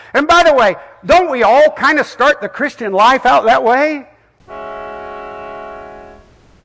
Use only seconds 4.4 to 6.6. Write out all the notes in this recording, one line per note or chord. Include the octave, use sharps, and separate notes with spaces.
G#3 C#4 E4 F#4 E5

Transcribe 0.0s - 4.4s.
And by the way, don't we all kind of start the Christian life out that way?